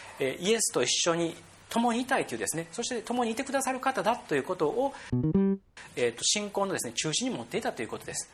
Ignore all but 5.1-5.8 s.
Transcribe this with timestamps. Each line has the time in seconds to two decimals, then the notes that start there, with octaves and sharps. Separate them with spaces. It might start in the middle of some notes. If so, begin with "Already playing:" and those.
5.12 B2
5.23 D#3
5.34 G3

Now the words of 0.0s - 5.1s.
イエスと一緒に共にいたいというですねそして共にいてくださる方だということを、